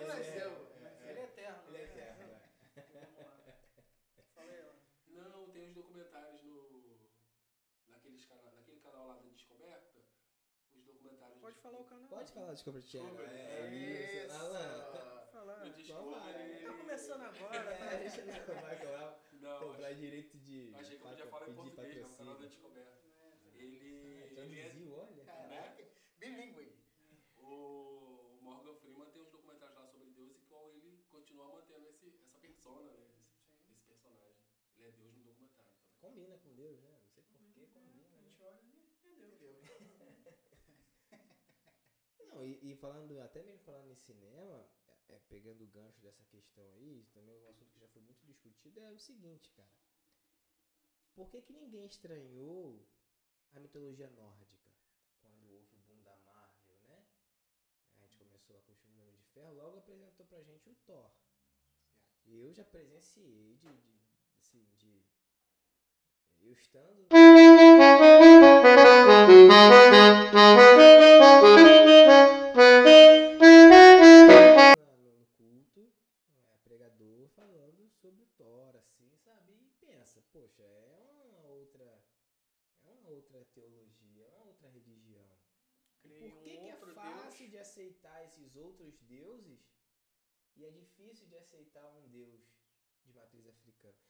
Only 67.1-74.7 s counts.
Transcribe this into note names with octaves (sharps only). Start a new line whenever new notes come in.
E4
E4
E4
C#4
D#4
E4
C#4
B3
C#4
B3
G#3
F#3
G#3
B3
G#3
G#3
B3
D#4
D#4
C#4
G#3
E4
D#4
D#4
C#4
B3
D#4
E4
F#4
E4
F#3 B3 D#4
C#4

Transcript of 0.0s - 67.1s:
Ele nasceu. é- ele é eterno. Ele é né? eterno, né? Vamos lá. Fala aí, ó. Não, tem os documentários no. Naqueles cana, naquele canal lá da Descoberta. Os documentários. Pode falar o canal. Pode falar, desculpa, Channel. Desculpa. É isso. Alan. Falar. No Discovery. Tá começando agora, É, tá? a gente não vai cobrar, Não, cobrar direito de. achei, que eu podia falar em português, canal da. Descoberta. É, Ele. Ah, ele é, olha. Caraca, bilíngue. o Morgan Freeman tem uns documentários lá sobre Deus e qual ele continua mantendo esse, essa persona, né? Esse, esse personagem. Ele é Deus no documentário também. Combina com Deus, né? Não sei porquê, combina. A Né? gente olha e é Deus. Entendeu? Não, e, e falando, até mesmo falando em cinema, é, pegando o gancho dessa questão aí, também um assunto que já foi muito discutido é o seguinte, cara. Por que, que ninguém estranhou a mitologia nórdica quando houve o boom da Marvel, né? A gente começou com o filme do Homem de Ferro, logo apresentou pra gente o Thor. E eu já presenciei de, de, assim, de eu estando